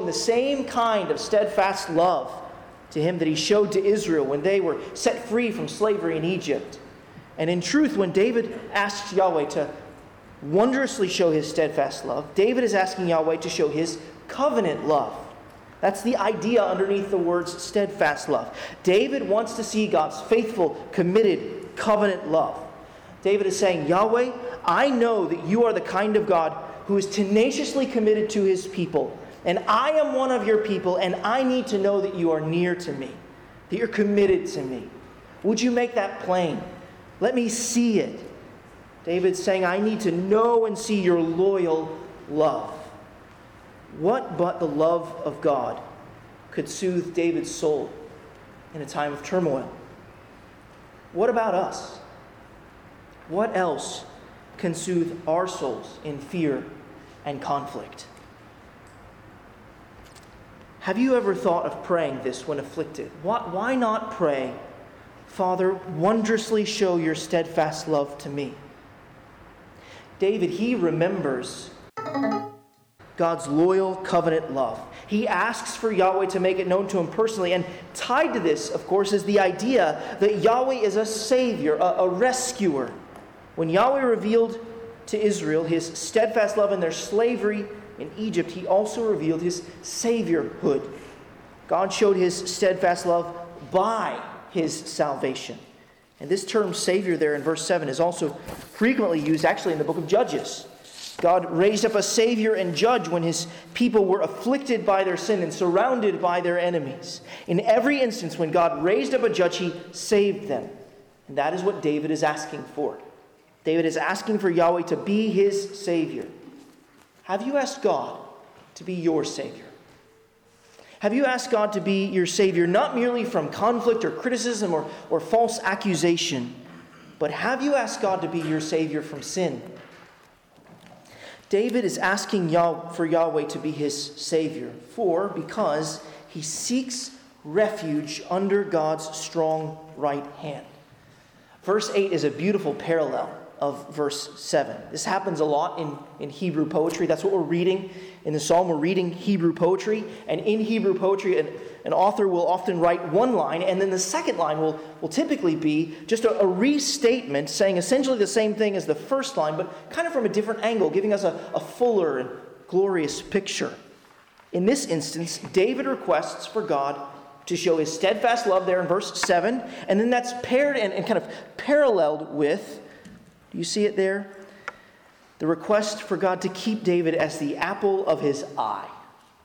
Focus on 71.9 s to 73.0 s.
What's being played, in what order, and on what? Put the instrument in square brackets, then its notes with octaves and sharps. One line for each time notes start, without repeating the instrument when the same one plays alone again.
[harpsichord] A4
D#4
C#4
A3
G#4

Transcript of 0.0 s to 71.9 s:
him the same kind of steadfast love to him that he showed to Israel when they were set free from slavery in Egypt. And in truth, when David asks Yahweh to wondrously show his steadfast love, David is asking Yahweh to show his covenant love. That's the idea underneath the words steadfast love. David wants to see God's faithful, committed, covenant love. David is saying, Yahweh, I know that you are the kind of God who is tenaciously committed to his people, and I am one of your people, and I need to know that you are near to me, that you're committed to me. Would you make that plain? Let me see it. David's saying, I need to know and see your loyal love. What but the love of God could soothe David's soul in a time of turmoil? What about us? What else can soothe our souls in fear and conflict? Have you ever thought of praying this when afflicted? Why not pray, Father, wondrously show your steadfast love to me? David, he remembers